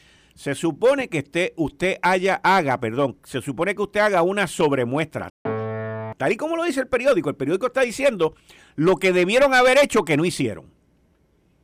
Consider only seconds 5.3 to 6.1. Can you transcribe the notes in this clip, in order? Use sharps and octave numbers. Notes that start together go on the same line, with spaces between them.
A2 A3